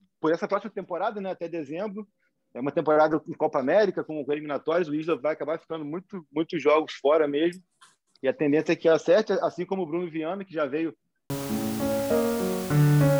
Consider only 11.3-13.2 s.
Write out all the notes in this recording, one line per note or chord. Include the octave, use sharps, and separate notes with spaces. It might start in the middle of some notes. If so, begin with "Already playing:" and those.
Already playing: C#3
A2
C#4
A#3 D#5
F#3
D3
C#4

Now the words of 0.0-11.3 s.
por essa próxima temporada né até dezembro é uma temporada com Copa América com eliminatórios o Isla vai acabar ficando muito muitos jogos fora mesmo. E a tendência é que acerte assim como o Bruno Viana que já veio